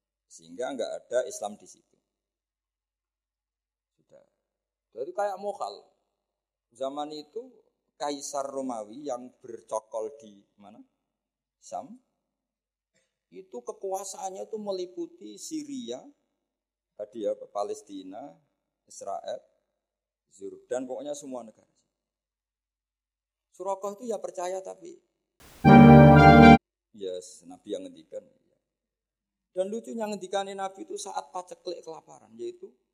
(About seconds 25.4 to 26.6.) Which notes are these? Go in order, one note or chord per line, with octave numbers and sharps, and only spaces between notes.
D#2 D3 G3 A#3 G5
F5
G5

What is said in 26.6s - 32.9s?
yes, Nabi yang ngendikan. Ya. Dan lucunya ngendikan Nabi itu saat paceklik kelaparan, yaitu